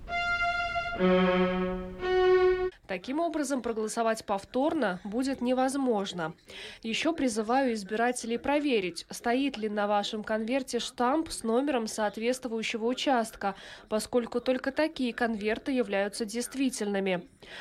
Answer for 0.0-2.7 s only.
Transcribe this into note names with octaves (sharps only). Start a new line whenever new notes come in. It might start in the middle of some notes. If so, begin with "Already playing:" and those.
F5
F#3
F#4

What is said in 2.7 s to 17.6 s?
Таким образом, проголосовать повторно будет невозможно. Еще призываю избирателей проверить, стоит ли на вашем конверте штамп с номером соответствующего участка, поскольку только такие конверты являются действительными.